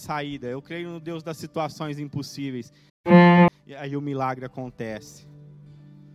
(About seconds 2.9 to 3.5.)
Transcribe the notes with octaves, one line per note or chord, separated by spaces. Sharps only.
F3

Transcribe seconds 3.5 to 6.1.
e aí o milagre acontece.